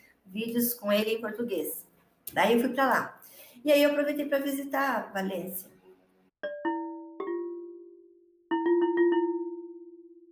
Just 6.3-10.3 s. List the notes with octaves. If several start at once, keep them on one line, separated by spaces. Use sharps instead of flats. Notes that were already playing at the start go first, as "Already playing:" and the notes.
D5
E4
G4
F4
E4
F4
E4
F4
E4